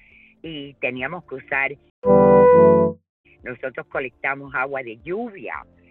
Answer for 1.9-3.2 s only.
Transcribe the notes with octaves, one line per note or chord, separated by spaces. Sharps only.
E2 D3 G3 B3 B4
F#2 E3 A3